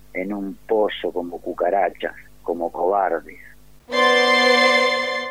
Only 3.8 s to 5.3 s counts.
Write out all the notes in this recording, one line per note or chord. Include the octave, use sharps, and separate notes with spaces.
B3 C5 D5 C6 A6 C7